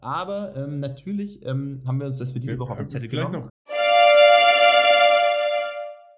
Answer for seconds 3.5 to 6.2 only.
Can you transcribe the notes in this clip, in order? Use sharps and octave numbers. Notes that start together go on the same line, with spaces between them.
D5 F5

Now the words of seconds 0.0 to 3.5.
Aber ähm, natürlich ähm, haben wir uns das für diese Woche auf den Zettel Vielleicht genommen.